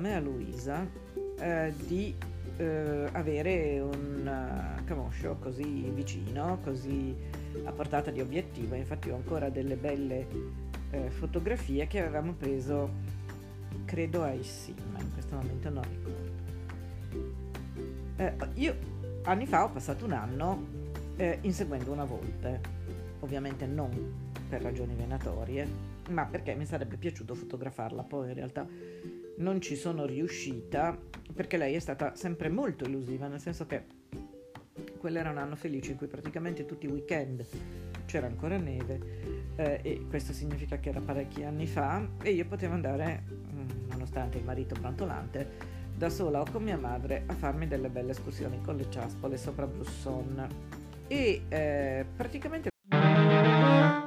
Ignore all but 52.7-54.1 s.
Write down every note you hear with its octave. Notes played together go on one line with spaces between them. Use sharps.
G3
D3
D#3
D#3 G#3
D#3
D#3 A3
C#4
D4